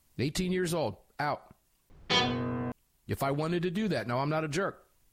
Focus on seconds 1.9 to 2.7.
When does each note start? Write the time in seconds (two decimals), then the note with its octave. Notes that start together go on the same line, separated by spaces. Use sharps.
2.11 F#1 B2 B3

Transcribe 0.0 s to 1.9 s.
18 years old, out.